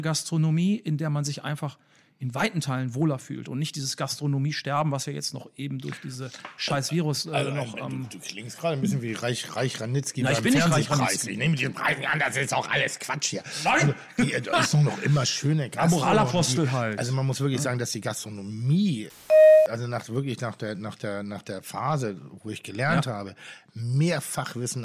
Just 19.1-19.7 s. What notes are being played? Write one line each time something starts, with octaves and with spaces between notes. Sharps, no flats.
D#5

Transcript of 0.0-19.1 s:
Gastronomie, in der man sich einfach in weiten Teilen wohler fühlt und nicht dieses Gastronomiesterben, was ja jetzt noch eben durch diese scheiß Virus äh, Also, noch. du, Ähm, du klingst gerade ein bisschen wie Reich, Reich Ranitzky Na, ich beim bin nicht Reich. Ranitzky. Ich nehme die Preise an, das ist auch alles Quatsch hier. Nein! Also, die, das ist doch noch immer schöne Gastronomie. Moralapostel halt. Also man muss wirklich sagen, dass die Gastronomie,